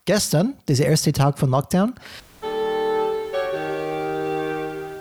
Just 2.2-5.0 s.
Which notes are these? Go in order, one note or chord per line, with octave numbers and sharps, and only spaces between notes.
D#2 G3 A4
F#4 G4 C#5
D#3 G4